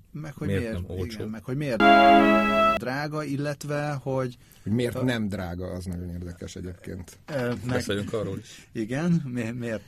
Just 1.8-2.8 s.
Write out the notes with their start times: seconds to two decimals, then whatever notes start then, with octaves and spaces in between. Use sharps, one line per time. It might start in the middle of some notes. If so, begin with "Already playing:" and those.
Already playing: G#3 C#4 E4 F5
2.21 E5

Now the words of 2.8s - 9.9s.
drága, illetve, hogy... Hogy miért a... nem drága, az nagyon érdekes egyébként. Meg, Beszéljünk arról is. Igen, miért